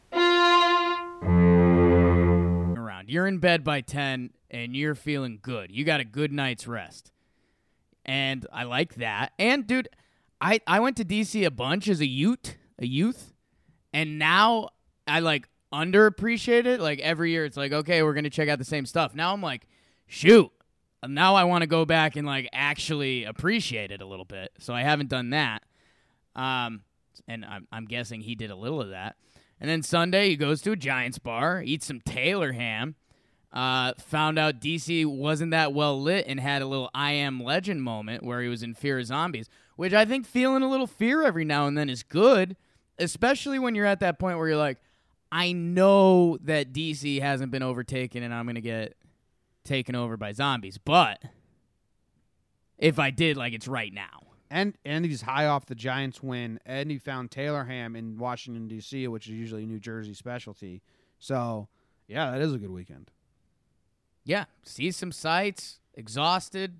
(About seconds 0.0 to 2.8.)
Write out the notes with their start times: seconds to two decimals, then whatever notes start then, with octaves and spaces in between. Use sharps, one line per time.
0.16 F4
1.24 F2